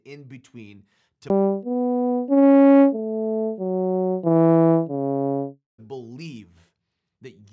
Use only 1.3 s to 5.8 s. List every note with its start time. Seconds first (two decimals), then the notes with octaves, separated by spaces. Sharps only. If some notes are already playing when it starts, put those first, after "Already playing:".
Already playing: G3
1.65 B3
2.30 C#4
2.95 A3
3.60 F#3
4.25 E3
4.89 C#3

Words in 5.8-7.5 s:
believe that